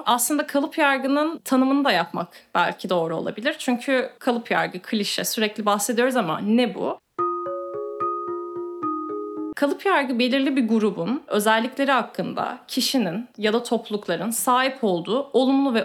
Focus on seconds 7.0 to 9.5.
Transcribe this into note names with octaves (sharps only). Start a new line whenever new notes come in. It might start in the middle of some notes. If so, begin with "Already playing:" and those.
F4 D#6
C#5
G#4
F4 D#6
F4
F4
D#4 D#6
G#4
D#4